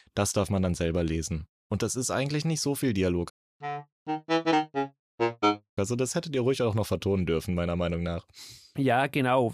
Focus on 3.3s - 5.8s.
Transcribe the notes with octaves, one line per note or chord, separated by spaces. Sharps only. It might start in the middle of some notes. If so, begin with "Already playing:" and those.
D3
D#3
E3
E3
D#3
C#3
A#2
G#2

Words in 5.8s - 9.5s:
Also das hättet ihr ruhig auch noch vertonen dürfen, meiner Meinung nach. Ja, genau.